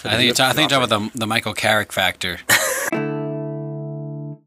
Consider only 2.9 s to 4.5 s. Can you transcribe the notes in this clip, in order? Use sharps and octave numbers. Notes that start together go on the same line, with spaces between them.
D3 A3 E4